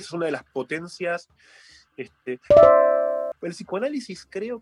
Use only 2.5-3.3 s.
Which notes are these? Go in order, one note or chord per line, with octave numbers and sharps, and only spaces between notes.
D5
E5
C5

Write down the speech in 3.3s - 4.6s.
el psicoanálisis creo